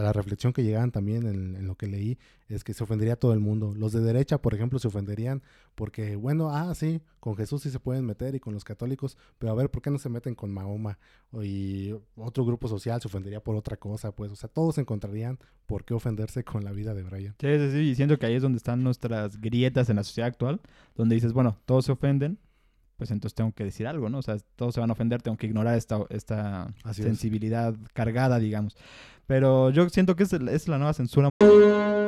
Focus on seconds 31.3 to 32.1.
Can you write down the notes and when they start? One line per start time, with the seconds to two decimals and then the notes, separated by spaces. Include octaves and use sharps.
31.41 G#3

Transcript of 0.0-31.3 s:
la reflexión que llegaban también en, lo que leí, es que se ofendería todo el mundo. Los de derecha, por ejemplo, se ofenderían porque, bueno, ah, sí, con Jesús sí se pueden meter y con los católicos, pero a ver, ¿por qué no se meten con Mahoma? Y otro grupo social se ofendería por otra cosa, pues, o sea, todos encontrarían por qué ofenderse con la vida de Brian. Sí, sí, sí, y siento que ahí es donde están nuestras grietas en la sociedad actual, donde dices, bueno, todos se ofenden, pues entonces tengo que decir algo, ¿no? O sea, todos se van a ofender, tengo que ignorar esta, esta Así es. sensibilidad cargada, digamos. Pero yo siento que es, la nueva censura